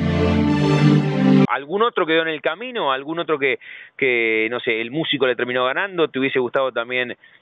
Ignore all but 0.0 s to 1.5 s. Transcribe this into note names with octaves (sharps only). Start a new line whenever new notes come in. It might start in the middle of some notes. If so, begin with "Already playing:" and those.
Already playing: F2 D3 A3 D4
D#2 D3 G3 D4 A5
D3 G3 C4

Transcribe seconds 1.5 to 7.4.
¿Algún otro quedó en el camino? ¿Algún otro que, que, no sé, el músico le terminó ganando? ¿Te hubiese gustado también